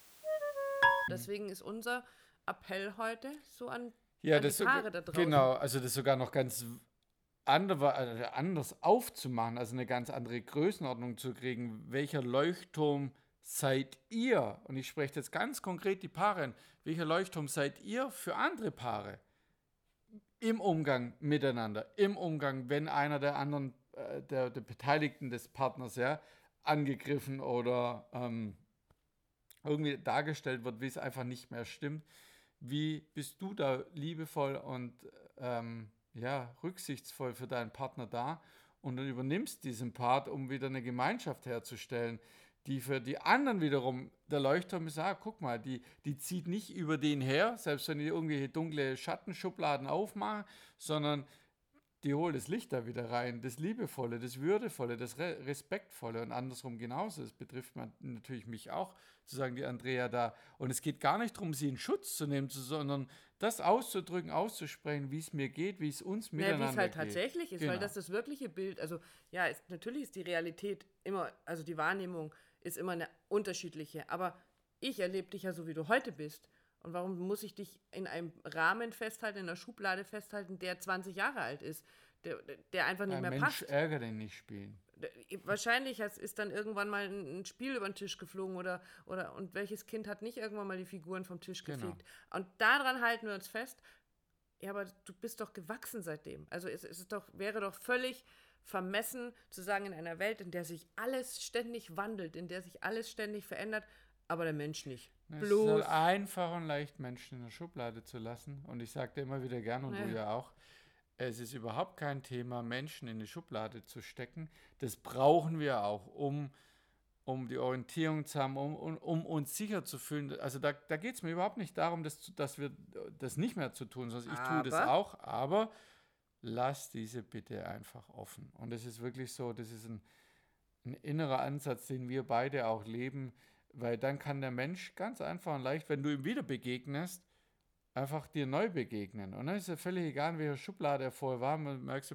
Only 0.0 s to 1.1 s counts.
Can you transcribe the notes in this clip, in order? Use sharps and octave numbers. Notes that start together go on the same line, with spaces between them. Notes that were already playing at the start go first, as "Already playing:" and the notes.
D#5
D5
C#5
A#5 B5 G#6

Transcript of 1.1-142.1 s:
Deswegen ist unser Appell heute so an, ja, an die Paare da draußen. Genau, also das sogar noch ganz äh, anders aufzumachen, also eine ganz andere Größenordnung zu kriegen. Welcher Leuchtturm seid ihr? Und ich spreche jetzt ganz konkret die Paare an. Welcher Leuchtturm seid ihr für andere Paare? Im Umgang miteinander, im Umgang, wenn einer der anderen, äh, der, der Beteiligten des Partners, ja, angegriffen oder ähm, irgendwie dargestellt wird, wie es einfach nicht mehr stimmt. Wie bist du da liebevoll und ähm, ja, rücksichtsvoll für deinen Partner da. Und dann übernimmst diesen Part, um wieder eine Gemeinschaft herzustellen, die für die anderen wiederum der Leuchtturm ist, ah, guck mal, die, die zieht nicht über den her, selbst wenn die irgendwelche dunkle Schattenschubladen aufmachen, sondern die holt das Licht da wieder rein, das Liebevolle, das Würdevolle, das Re Respektvolle und andersrum genauso. Das betrifft man natürlich mich auch, zu sagen, die Andrea da. Und es geht gar nicht darum, sie in Schutz zu nehmen, sondern das auszudrücken, auszusprechen, wie es mir geht, wie es uns miteinander geht. Wie es halt tatsächlich ist, genau. weil das das wirkliche Bild, also ja, ist, natürlich ist die Realität immer, also die Wahrnehmung ist immer eine unterschiedliche, aber ich erlebe dich ja so, wie du heute bist. Und warum muss ich dich in einem Rahmen festhalten, in einer Schublade festhalten, der 20 Jahre alt ist, der, der einfach nicht Ein mehr Mensch passt? Ärger den nicht spielen. Wahrscheinlich ist dann irgendwann mal ein Spiel über den Tisch geflogen oder, oder und welches Kind hat nicht irgendwann mal die Figuren vom Tisch genau. gefegt. Genau. Und daran halten wir uns fest. Ja, aber du bist doch gewachsen seitdem. Also es, es ist doch, wäre doch völlig vermessen zu sagen, in einer Welt, in der sich alles ständig wandelt, in der sich alles ständig verändert, aber der Mensch nicht. Es Bloß. ist einfach und leicht, Menschen in der Schublade zu lassen. Und ich sagte immer wieder gern, und ja. du ja auch, es ist überhaupt kein Thema, Menschen in die Schublade zu stecken. Das brauchen wir auch, um, um die Orientierung zu haben, um, um, um uns sicher zu fühlen. Also da, da geht es mir überhaupt nicht darum, dass, dass wir das nicht mehr zu tun, sondern ich tue das auch, aber lass diese bitte einfach offen. Und das ist wirklich so, das ist ein, ein innerer Ansatz, den wir beide auch leben weil dann kann der Mensch ganz einfach und leicht, wenn du ihm wieder begegnest, einfach dir neu begegnen. Und dann ist es völlig egal, in welcher Schublade er vorher war, man merkst du